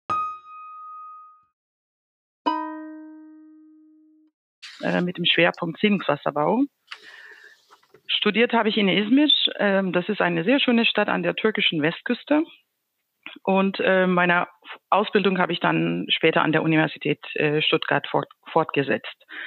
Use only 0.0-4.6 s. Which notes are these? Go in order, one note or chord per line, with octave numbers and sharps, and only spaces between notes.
D#6
D#4 B5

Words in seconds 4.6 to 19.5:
äh, mit dem Schwerpunkt Siedlungswasserbau. Studiert habe ich in Izmir. Äh, das ist eine sehr schöne Stadt an der türkischen Westküste. Und äh, meine Ausbildung habe ich dann später an der Universität äh, Stuttgart fort, fortgesetzt.